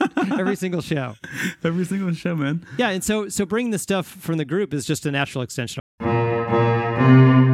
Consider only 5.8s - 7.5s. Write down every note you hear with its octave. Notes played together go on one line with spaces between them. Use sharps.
A#2
A#2
C3